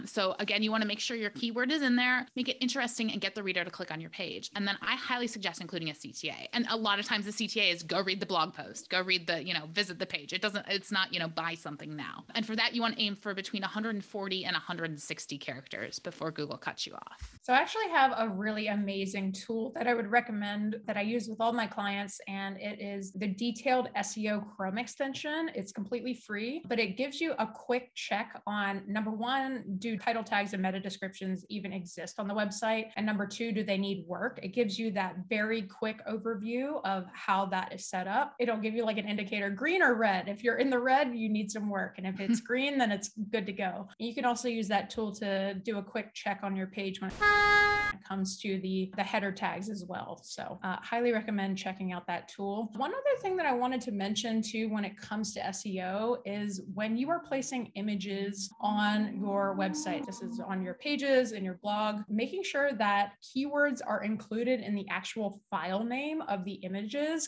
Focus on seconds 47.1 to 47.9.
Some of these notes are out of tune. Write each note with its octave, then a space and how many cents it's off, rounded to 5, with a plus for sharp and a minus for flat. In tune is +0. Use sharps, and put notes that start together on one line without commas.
G#4 -10